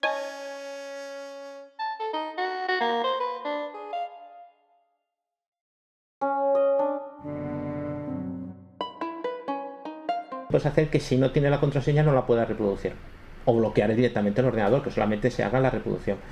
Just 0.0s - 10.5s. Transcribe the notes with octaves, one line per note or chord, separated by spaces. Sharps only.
C#4 C#5 D#5 G#5 A5
A5
A4
D#4
F#4
F#4
A#3
C5
B4
D4
G#4
F5
C#4
D#5
D4
F#1 B2 D3
G2 F#3 C4
B5
E4
B4
C#4
D#4
F5
C4